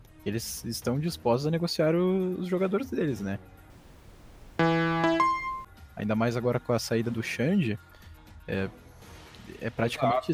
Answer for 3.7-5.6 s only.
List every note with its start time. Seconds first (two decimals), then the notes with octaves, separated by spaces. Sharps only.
4.59 E3
5.04 E4
5.20 C6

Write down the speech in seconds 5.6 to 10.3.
Ainda mais agora com a saída do Xande, é, é praticamente ah.